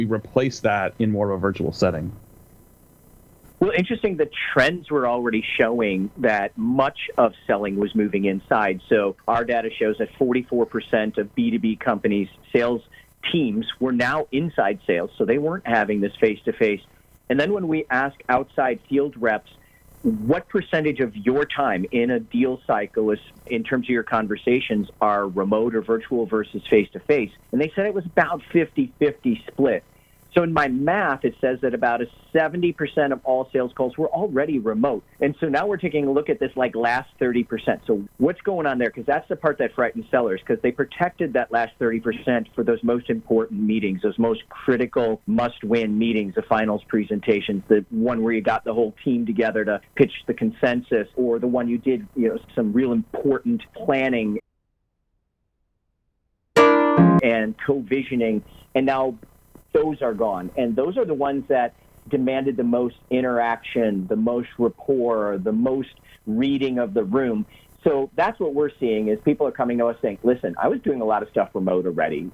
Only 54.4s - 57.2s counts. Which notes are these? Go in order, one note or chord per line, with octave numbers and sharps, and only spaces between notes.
D4 E4 A#4
F3 G#3 C#4